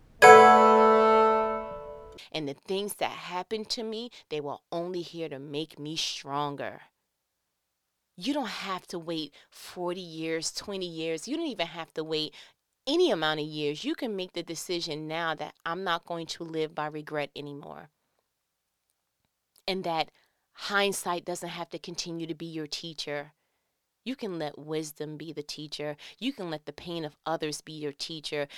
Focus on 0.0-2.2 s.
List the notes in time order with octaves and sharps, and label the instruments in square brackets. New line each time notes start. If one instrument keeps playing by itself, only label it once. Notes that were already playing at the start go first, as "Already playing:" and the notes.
[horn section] A3 [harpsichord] A4 B4 [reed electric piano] D5 B5 E6 [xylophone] F#5 G#6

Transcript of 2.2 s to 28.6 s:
And the things that happened to me, they were only here to make me stronger. You don't have to wait 40 years, 20 years. You don't even have to wait any amount of years. You can make the decision now that I'm not going to live by regret anymore. And that hindsight doesn't have to continue to be your teacher. You can let wisdom be the teacher. You can let the pain of others be your teacher.